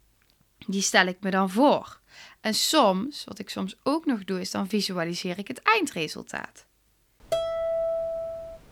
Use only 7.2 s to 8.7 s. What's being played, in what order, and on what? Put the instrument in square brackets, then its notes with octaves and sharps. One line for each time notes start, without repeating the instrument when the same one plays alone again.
[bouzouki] E5